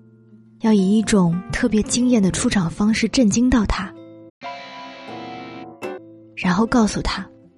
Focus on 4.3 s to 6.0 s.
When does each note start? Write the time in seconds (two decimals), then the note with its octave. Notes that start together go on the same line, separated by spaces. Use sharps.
4.43 C4 E4 C#5 F5 B5
5.08 E2 A#2 F#5
5.82 D3 G3 D4 F#4 C5 E7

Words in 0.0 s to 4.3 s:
要以一种特别惊艳的出场方式震惊到他，